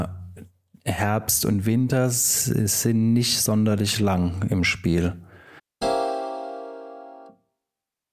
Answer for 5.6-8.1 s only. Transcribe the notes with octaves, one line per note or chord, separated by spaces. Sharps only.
A#3 C#4 E4 G4 C5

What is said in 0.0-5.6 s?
äh, Herbst und Winter sind nicht sonderlich lang im Spiel.